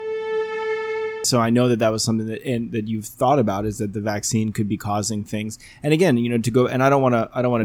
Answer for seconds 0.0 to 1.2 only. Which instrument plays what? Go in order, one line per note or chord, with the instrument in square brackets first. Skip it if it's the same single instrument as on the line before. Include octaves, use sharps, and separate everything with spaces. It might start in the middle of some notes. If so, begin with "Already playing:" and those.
Already playing: [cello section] A4